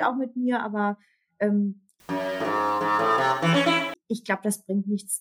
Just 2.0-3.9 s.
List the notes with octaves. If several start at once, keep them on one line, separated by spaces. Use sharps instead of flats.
F#2
A2
G#2
G#2
A2
C3
E3
C#4
E4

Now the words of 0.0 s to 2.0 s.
auch mit mir, aber ähm,